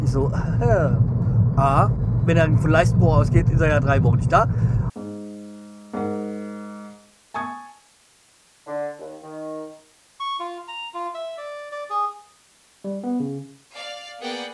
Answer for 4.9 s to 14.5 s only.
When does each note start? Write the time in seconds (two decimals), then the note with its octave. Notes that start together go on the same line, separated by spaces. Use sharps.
4.96 G#2
5.94 G#2 A#4 F#5
7.34 G#5 A5 C#6 D#6 G#6
8.66 D3
8.99 D#2
9.23 D#3
10.20 C#6
10.40 F4
10.68 A#5
10.94 F4
11.14 E5
11.38 D5
11.72 D5
11.90 G#4
12.84 G3
13.04 B3
13.20 C#3
13.74 D5 F5
14.20 A#3 B3 G#4 D5 F#5 G5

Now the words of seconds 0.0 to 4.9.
Ich so, äh, A, wenn er von Leistenbuch ausgeht, ist er ja drei Wochen nicht da.